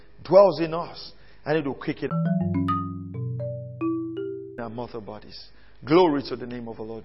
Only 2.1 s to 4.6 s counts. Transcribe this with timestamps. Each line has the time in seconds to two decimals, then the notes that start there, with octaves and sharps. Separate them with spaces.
2.11 E3
2.25 F#3
2.41 G2
2.54 C#4
2.68 D#6
3.14 B2
3.40 D5
3.81 E4
4.17 G4